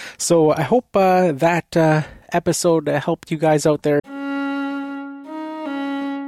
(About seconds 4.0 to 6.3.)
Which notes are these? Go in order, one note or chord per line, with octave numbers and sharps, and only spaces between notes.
C#4
D#4
C#4